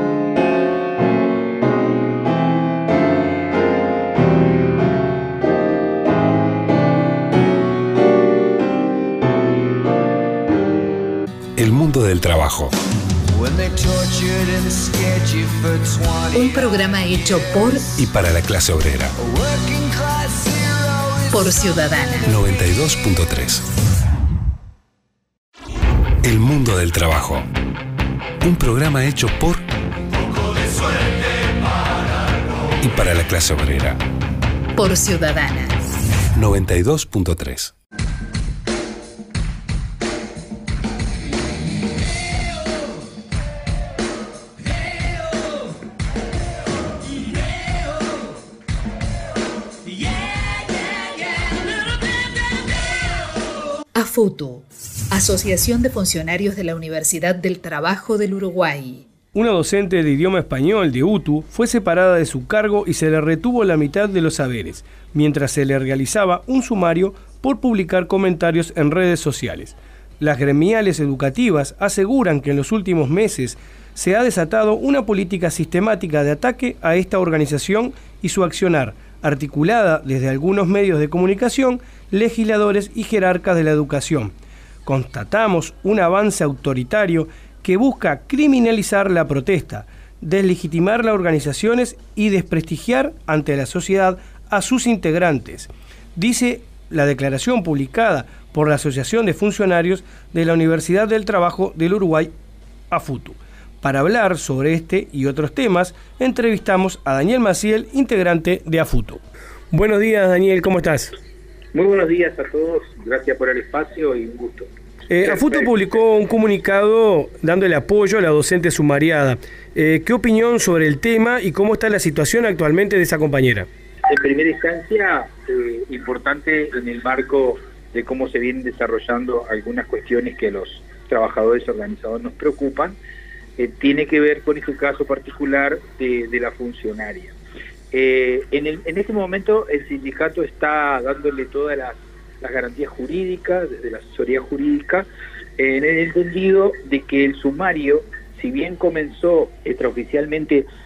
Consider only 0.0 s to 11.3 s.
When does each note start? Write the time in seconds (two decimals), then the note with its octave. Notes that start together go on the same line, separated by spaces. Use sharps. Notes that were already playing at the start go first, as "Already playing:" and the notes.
Already playing: D3 F3 G#3
0.36 F3 A3 C#4 F#4
0.98 A#2 F#3 A3 C#4
1.61 B2 G#3 C4 D#4
2.25 E3 A3 C4
2.88 F#2 D3 F3 A3
3.51 F3 G#3 C4 F4 A#4
4.15 E2 B2 G3 C4
4.78 C#3 F#3 A3
5.41 F3 A#3 D#4 G4
6.05 A2 E3 G#3 C4 D#4
6.69 C3 E3 A3 D4
7.32 B2 F#3 A3 C#4 F#4
7.95 G3 A#3 D4 F#4
8.59 D#3 G3 C4
9.22 B2 G3 C4 E4 A4
9.84 D3 F3 A#3 D4
10.48 G#2 D#3 G3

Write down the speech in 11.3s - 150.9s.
el mundo del trabajo. Un programa hecho por Y para la clase obrera. por Ciudadana. 92.3. El mundo del trabajo. Un programa hecho por y para la clase obrera. Por Ciudadana. 92.3. AFUTU, Asociación de Funcionarios de la Universidad del Trabajo del Uruguay. Una docente de idioma español de UTU fue separada de su cargo y se le retuvo la mitad de los saberes, mientras se le realizaba un sumario por publicar comentarios en redes sociales. Las gremiales educativas aseguran que en los últimos meses se ha desatado una política sistemática de ataque a esta organización y su accionar, articulada desde algunos medios de comunicación, legisladores y jerarcas de la educación. Constatamos un avance autoritario que busca criminalizar la protesta, deslegitimar las organizaciones y desprestigiar ante la sociedad a sus integrantes, dice la declaración publicada por la Asociación de Funcionarios de la Universidad del Trabajo del Uruguay, AFUTU. Para hablar sobre este y otros temas, entrevistamos a Daniel Maciel, integrante de AFUTU. Buenos días, Daniel, ¿cómo estás? Muy buenos días a todos, gracias por el espacio y un gusto. Eh, AFUTU publicó un comunicado dándole apoyo a la docente sumariada. Eh, ¿Qué opinión sobre el tema y cómo está la situación actualmente de esa compañera? En primera instancia, eh, importante en el marco de cómo se vienen desarrollando algunas cuestiones que los trabajadores organizados nos preocupan, eh, tiene que ver con este caso particular de, de la funcionaria. Eh, en, el- en este momento el sindicato está dándole todas las, garantías jurídicas, desde la asesoría jurídica, eh, en el entendido de que el sumario, si bien comenzó extraoficialmente